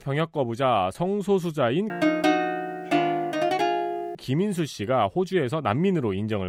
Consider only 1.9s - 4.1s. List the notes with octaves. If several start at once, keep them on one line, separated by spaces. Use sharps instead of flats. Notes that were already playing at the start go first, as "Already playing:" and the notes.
Already playing: D3 F3 A#3
D#4
D#4 F#4
D#3 G#3 B3 D4 F4
D#4
F4
F#4
F4 G#4